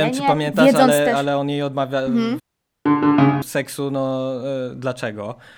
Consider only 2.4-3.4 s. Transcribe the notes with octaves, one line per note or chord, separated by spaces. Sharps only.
D3
D3
C#3